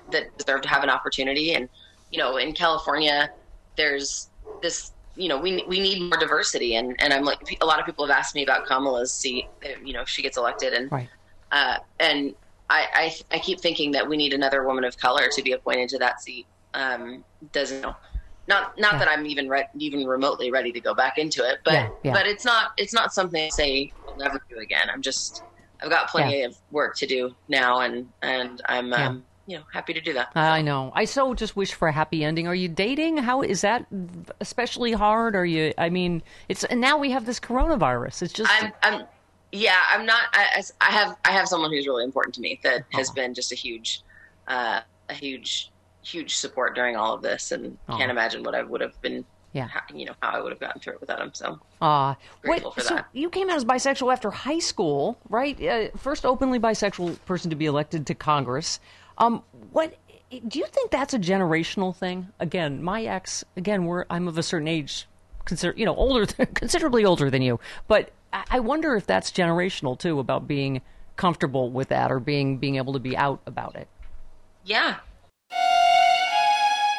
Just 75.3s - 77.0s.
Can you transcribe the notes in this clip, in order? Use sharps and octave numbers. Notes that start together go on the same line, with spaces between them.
F5 F#5
G#5